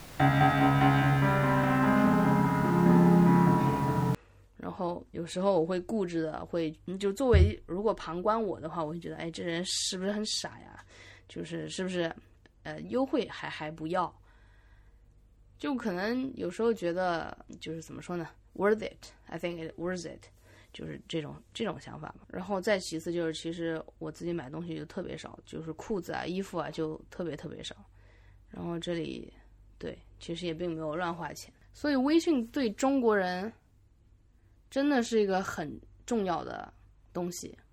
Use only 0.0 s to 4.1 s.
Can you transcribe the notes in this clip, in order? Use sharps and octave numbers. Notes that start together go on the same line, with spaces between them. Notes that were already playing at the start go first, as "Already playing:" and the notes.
C#2
C#2
C#2
C#2
C#2
G3
C4
C4
G#3
F2
C#3
G#3
F3
F2
G#3
C#3
F1
F1
F1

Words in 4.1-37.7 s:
然后有时候我会固执的，会就作为如果旁观我的话，我会觉得，哎，这人是不是很傻呀？就是是不是，呃，优惠还还不要？就可能有时候觉得，就是怎么说呢？Worth it，I think it worth it，就是这种这种想法吧。然后再其次就是，其实我自己买东西就特别少，就是裤子啊、衣服啊就特别特别少。然后这里，对，其实也并没有乱花钱。所以微信对中国人。真的是一个很重要的东西，